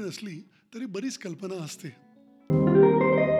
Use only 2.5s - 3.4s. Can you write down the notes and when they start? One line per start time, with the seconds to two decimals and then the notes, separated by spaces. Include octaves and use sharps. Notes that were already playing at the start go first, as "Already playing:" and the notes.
Already playing: D#2 D#3 G3 C4 C5
2.67 F4
2.75 G4
2.83 A#4
3.01 C5
3.13 C5
3.18 D#5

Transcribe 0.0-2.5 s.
नसली तरी बरीच कल्पना असते.